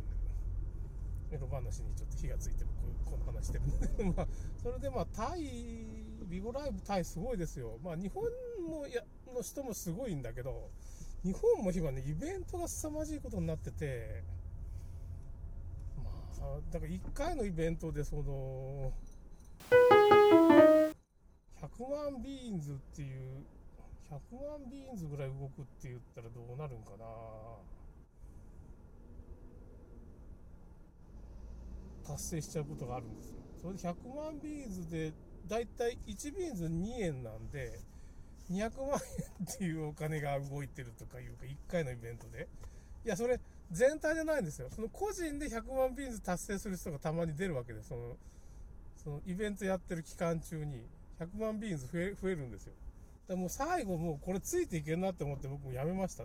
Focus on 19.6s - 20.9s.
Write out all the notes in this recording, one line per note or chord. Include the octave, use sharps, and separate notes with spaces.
B4
G#4
G#4
E4
D4
D#4